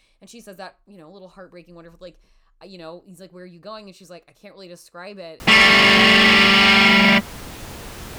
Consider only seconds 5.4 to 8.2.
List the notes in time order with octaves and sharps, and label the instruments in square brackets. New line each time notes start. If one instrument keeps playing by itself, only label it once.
[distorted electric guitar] G3 A3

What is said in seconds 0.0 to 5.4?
And she says that, you know, a little heartbreaking, wonderful, like, uh, you know, he's like, where are you going? And she's like, I can't really describe it.